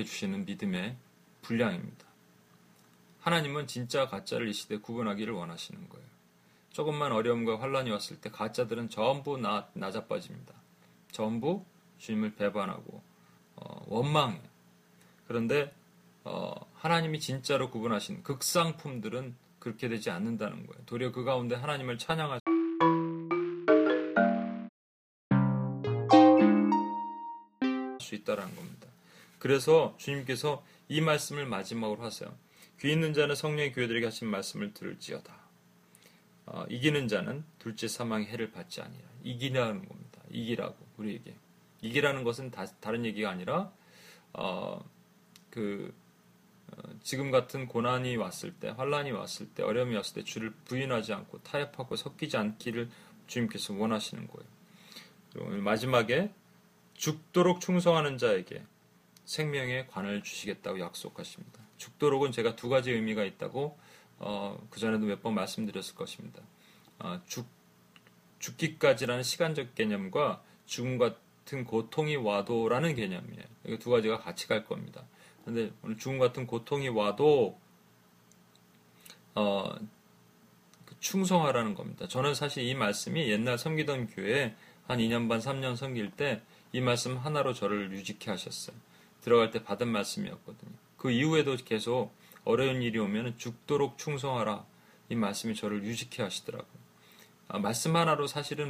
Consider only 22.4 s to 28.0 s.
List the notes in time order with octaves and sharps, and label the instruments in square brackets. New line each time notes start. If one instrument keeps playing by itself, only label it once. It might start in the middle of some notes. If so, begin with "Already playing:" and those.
[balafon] E4
E3 E4 B4 B5
F4
D#4 G4 A4 D#5
G4 B4
G3 A#3 D5
[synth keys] C3 G3 C#4
A#2 G#4
D#4 C5 F5 G5 C6 C#6
G#3 D4 E4 C#7 E7
A#5
C4 G4